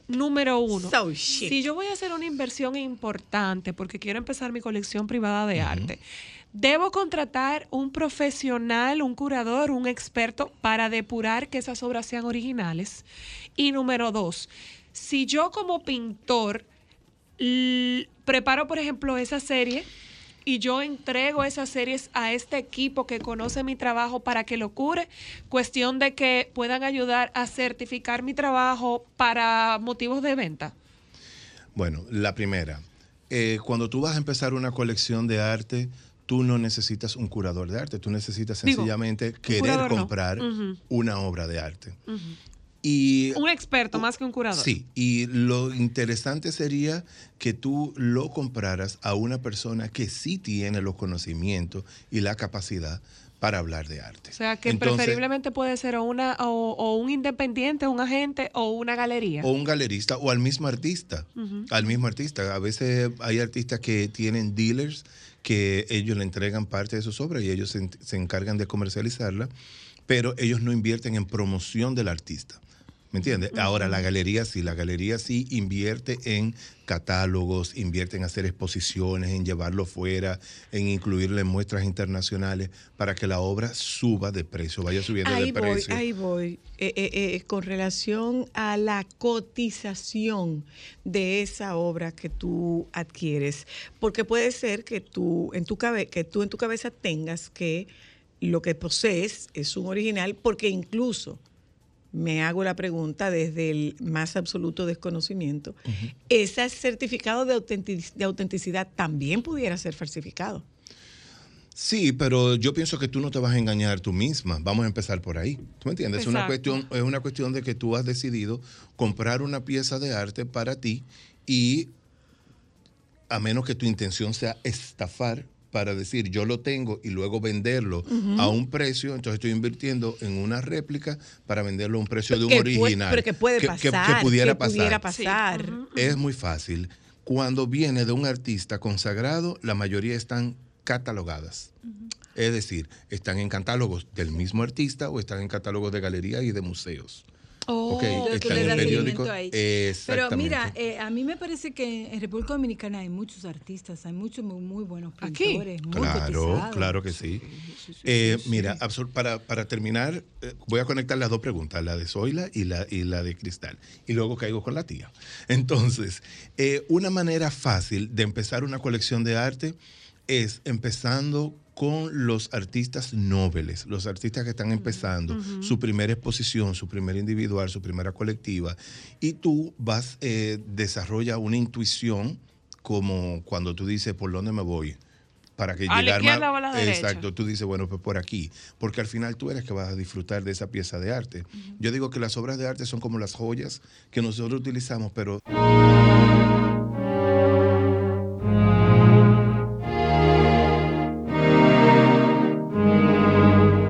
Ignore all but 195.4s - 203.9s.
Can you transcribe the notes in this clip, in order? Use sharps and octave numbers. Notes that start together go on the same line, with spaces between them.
A#1 A#2 G#3 D#4
G2 G3 C#4
A#1 G#2 F3 G#3
D#2 D#3 A#3 F4 G#4
C3 D#3 G3 A#3 D#4
G1 G2 D#3 G#3